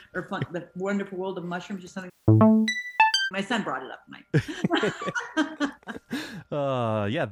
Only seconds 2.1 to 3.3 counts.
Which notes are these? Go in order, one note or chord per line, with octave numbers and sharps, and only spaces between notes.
A2
A3
B6
A5
G6